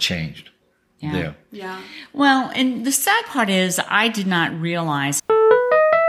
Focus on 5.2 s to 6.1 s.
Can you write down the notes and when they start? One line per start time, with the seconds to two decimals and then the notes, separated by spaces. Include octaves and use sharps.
5.30 A4
5.51 B4
5.72 D#5
5.93 E5